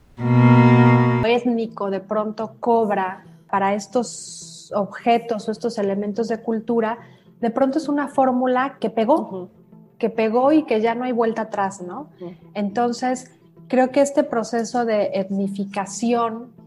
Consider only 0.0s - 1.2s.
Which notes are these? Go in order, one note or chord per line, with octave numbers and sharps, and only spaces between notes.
B2 A#3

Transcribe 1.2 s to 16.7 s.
étnico de pronto cobra para estos objetos o estos elementos de cultura, de pronto es una fórmula que pegó, que pegó y que ya no hay vuelta atrás, ¿no? Entonces, creo que este proceso de etnificación